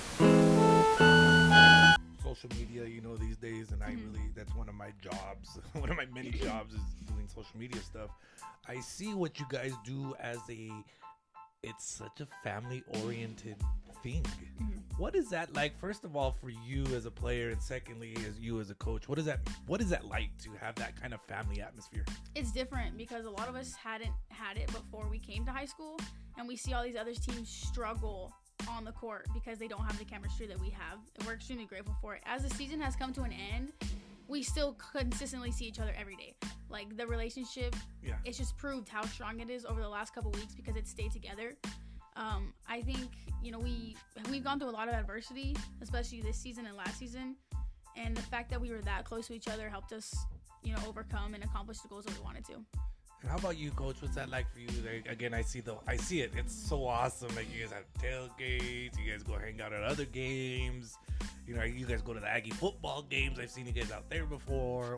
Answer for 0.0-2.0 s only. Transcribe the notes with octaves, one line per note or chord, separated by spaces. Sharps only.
E3 G#3 C4
A4
E2 A4 F#6
G#5 F#6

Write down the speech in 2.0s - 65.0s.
social media, you know, these days, and I mm-hmm. really that's one of my jobs. one of my many jobs is doing social media stuff. I see what you guys do as a. It's such a family oriented thing. Mm-hmm. What is that like? First of all, for you as a player, and secondly, as you as a coach, what is that? What is that like to have that kind of family atmosphere? it's different because a lot of us hadn't had it before we came to high school and we see all these other teams struggle on the court because they don't have the chemistry that we have and we're extremely grateful for it as the season has come to an end we still consistently see each other every day like the relationship Yeah. it's just proved how strong it is over the last couple weeks because it stayed together um, i think you know we we've gone through a lot of adversity especially this season and last season and the fact that we were that close to each other helped us you know overcome and accomplish the goals that we wanted to And how about you, Coach? What's that like for you? Like, again, I see the, I see it. It's so awesome. Like you guys have tailgates. You guys go hang out at other games. You know, you guys go to the Aggie football games. I've seen you guys out there before.